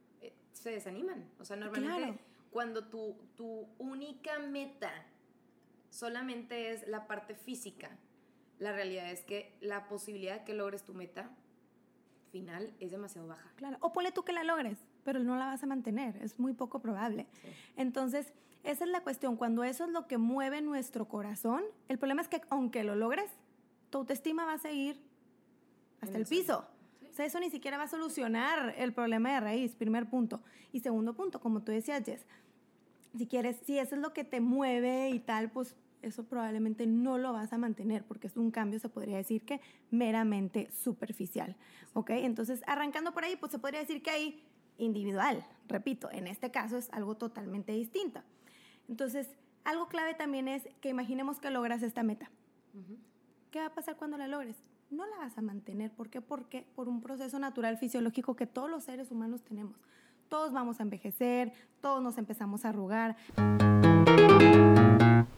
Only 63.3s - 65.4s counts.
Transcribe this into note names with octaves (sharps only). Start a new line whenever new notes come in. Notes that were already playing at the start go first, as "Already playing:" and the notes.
G#2
G#2
E3
E3 A#4
G#4
G#2 G4
E4 G#4
G#2
A#2
A#2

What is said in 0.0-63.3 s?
se desaniman. O sea, normalmente cuando tu, tu única meta solamente es la parte física, la realidad es que la posibilidad de que logres tu meta final es demasiado baja. Claro, o ponle tú que la logres, pero no la vas a mantener, es muy poco probable. Entonces, esa es la cuestión, cuando eso es lo que mueve nuestro corazón, el problema es que aunque lo logres, tu autoestima va a seguir hasta el piso. Sea, eso ni siquiera va a solucionar el problema de raíz, primer punto. Y segundo punto, como tú decías, Jess, si quieres, si eso es lo que te mueve y tal, pues eso probablemente no lo vas a mantener porque es un cambio, se podría decir que meramente superficial. ¿Ok? Entonces, arrancando por ahí, pues se podría decir que hay individual. Repito, en este caso es algo totalmente distinto. Entonces, algo clave también es que imaginemos que logras esta meta. ¿Qué va a pasar cuando la logres? No la vas a mantener. ¿Por qué? Porque por un proceso natural fisiológico que todos los seres humanos tenemos todos vamos a envejecer, todos nos empezamos a arrugar,